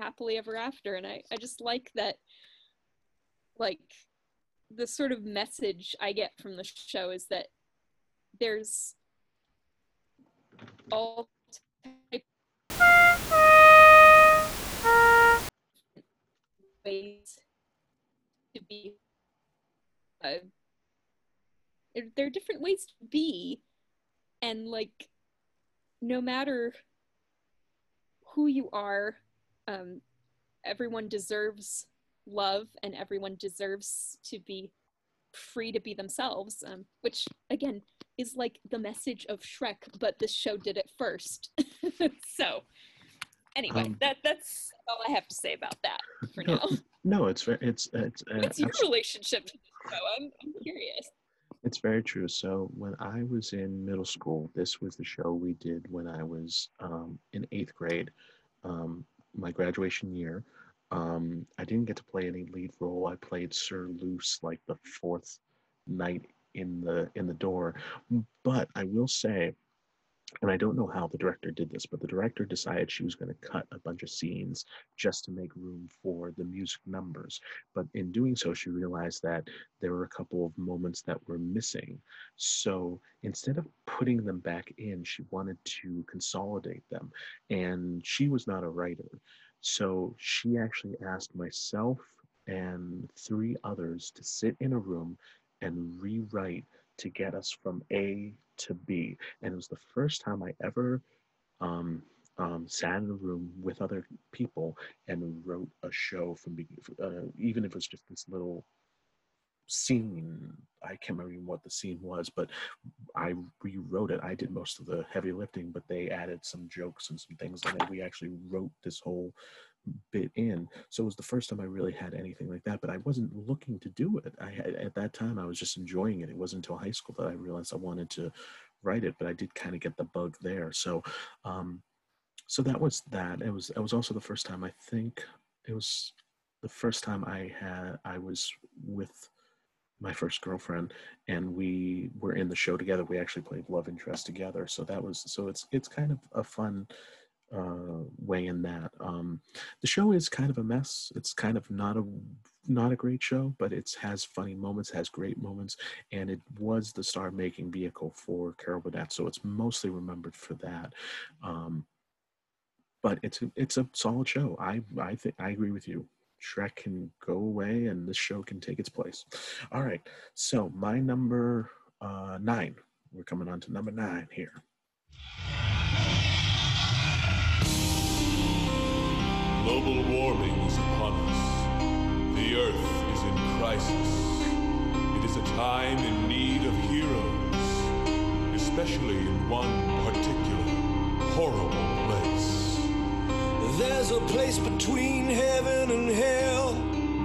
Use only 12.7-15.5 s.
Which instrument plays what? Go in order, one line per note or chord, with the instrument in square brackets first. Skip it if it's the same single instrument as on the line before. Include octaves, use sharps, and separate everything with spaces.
[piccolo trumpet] F5
D#5
A#4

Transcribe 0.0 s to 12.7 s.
happily ever after. And I, I just like that, like, the sort of message I get from the show is that there's all types